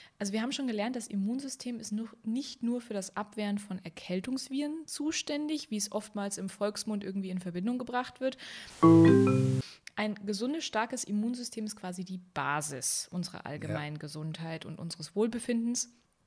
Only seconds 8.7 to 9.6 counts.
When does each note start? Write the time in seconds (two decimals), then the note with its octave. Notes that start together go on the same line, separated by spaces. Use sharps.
8.83 A2 E3
9.05 G3 C4 G4
9.27 C3